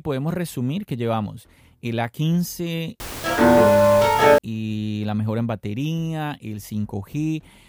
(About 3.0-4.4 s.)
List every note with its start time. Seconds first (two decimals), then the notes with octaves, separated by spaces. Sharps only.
3.24 A#3 C4 E4
3.38 E2 A#2 D4
3.57 G#2
4.01 A4 A#4
4.19 A1 D3 D#4 G#4 A4 A#6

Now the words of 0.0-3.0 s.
podemos resumir que llevamos el A15